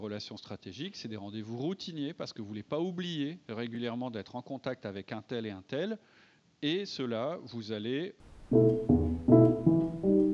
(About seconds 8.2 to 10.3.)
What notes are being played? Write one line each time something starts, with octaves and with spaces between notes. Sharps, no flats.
B2 A3 E4
E2
B2 A3 E4
E3
G3 D#4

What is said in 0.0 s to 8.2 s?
relations stratégiques, c'est des rendez-vous routiniers parce que vous ne voulez pas oublier régulièrement d'être en contact avec un tel et un tel. Et cela, vous allez